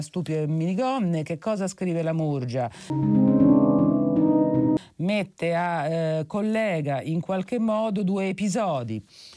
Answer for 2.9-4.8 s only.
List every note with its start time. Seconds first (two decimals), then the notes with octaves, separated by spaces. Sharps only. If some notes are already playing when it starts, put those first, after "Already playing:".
Already playing: C#3 D#4
3.03 G#3
3.15 C4
3.27 C#4
3.40 E3 D4
3.79 E3
4.16 E3 D#4
4.54 C3 D#4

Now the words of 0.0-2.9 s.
stupio e minigonne. Che cosa scrive la Murgia?